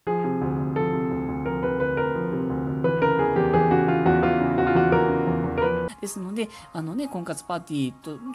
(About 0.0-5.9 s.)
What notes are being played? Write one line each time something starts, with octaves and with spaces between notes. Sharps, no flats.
F3 G#4
C3
D2
D2
F3 A4
C3
D2
D2
F3 A#4
C3 B4
D2 B4
D2 A#4
F3
C3
D2
D2
E3 B4
C#3 A#4
E2 G#4
E2 G4
E3 G#4
C#3 F#4
E2 F4
E2 F#4
E3 F4
C#3
E2 F#4
F4
E2 F#4
E3 A#4
C#3
E2
E2
A#4
F3 B4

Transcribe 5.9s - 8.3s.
ですのであのね婚活パーティーと